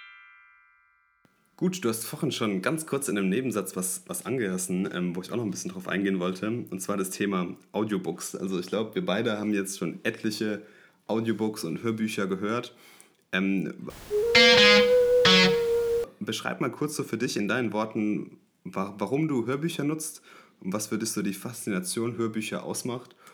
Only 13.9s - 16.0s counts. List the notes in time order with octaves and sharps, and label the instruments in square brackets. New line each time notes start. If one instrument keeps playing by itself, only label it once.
[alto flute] G#4
A#4
[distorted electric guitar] A#3 [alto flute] B4
[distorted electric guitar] G#3
[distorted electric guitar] F#3 [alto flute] A#4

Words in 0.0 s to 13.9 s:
Gut, du hast vorhin schon ganz kurz in einem Nebensatz was, was angerissen, ähm, wo ich auch noch ein bisschen drauf eingehen wollte. Und zwar das Thema Audiobooks. Also ich glaube, wir beide haben jetzt schon etliche Audiobooks und Hörbücher gehört. Ähm,